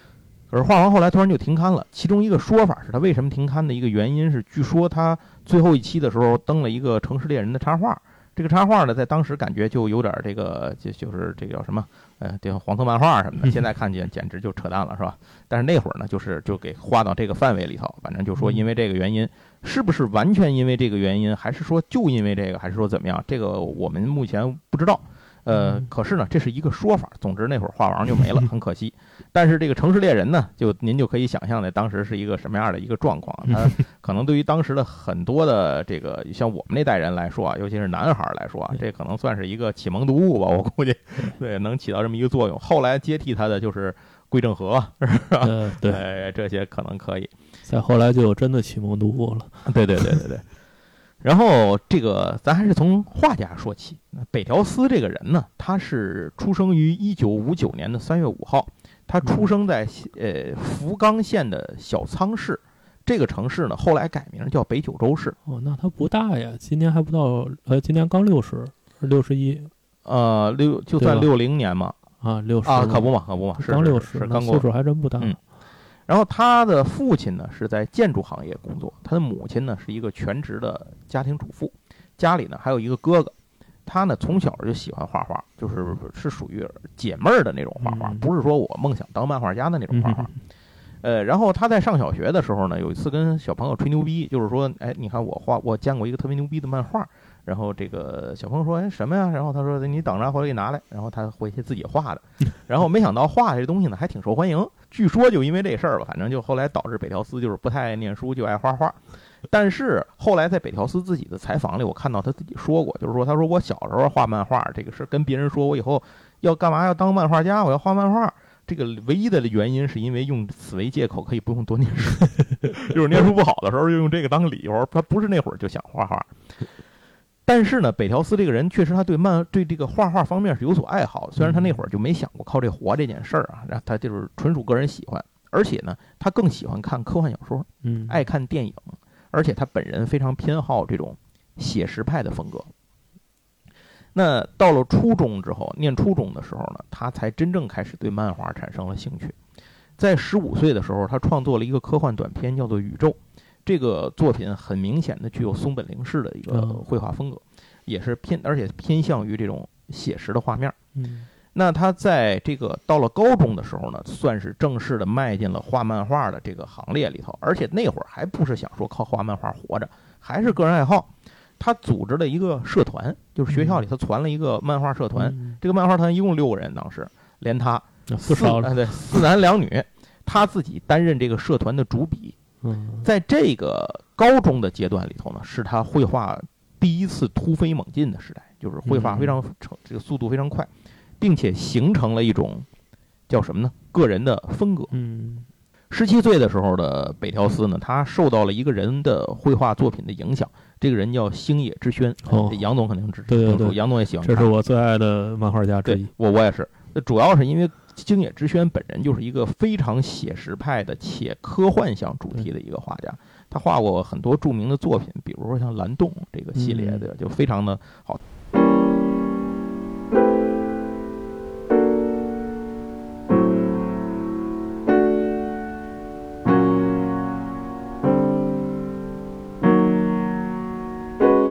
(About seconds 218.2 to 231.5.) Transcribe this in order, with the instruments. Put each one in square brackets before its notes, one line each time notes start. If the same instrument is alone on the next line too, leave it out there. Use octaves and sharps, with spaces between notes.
[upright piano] E3 G3 A#3 C#4
A3 C4 E4 G4 B4
A#3 D4 F#4 A4
A2 F#3 A3 C4
A3 D4 F#4
A#2 F#3 A#3 C#4 F#4
D3 G3 C4
D#3 F#3 A#3
G#3 C#4 F#4 B4